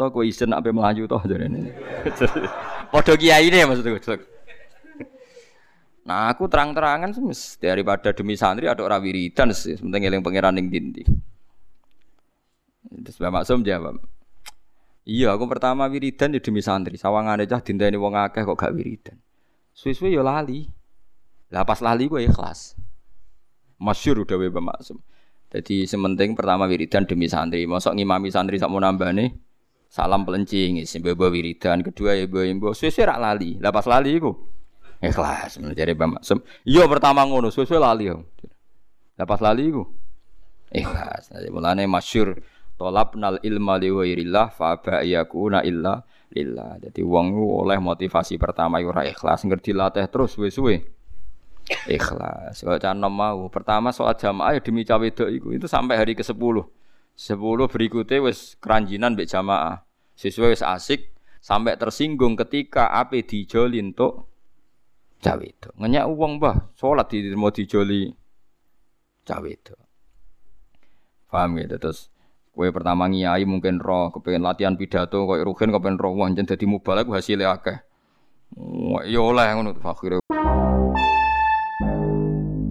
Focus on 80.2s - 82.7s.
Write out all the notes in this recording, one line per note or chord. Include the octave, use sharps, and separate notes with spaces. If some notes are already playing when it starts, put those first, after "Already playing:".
D#4
C2
A5
G#1